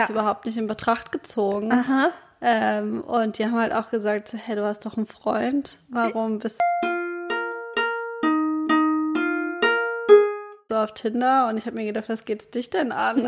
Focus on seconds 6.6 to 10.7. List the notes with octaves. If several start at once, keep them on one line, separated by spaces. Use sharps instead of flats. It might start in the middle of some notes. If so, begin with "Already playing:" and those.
Already playing: F5
F4
A#4
A#4
D#4
D#4
F4
A#4
G#4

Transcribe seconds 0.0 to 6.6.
das überhaupt nicht in Betracht gezogen. Aha. Ähm, und die haben halt auch gesagt, hey, du hast doch einen Freund, warum bist